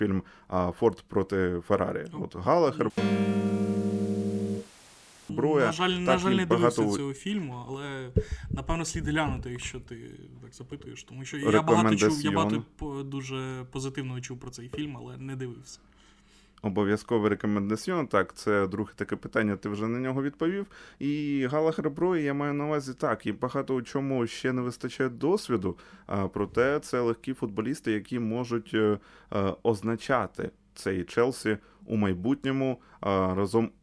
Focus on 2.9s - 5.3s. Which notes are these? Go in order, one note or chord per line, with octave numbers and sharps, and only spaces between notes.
G#2 G3 A#3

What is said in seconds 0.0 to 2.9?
фільм а, Форд проти Феррарі. От Галахер,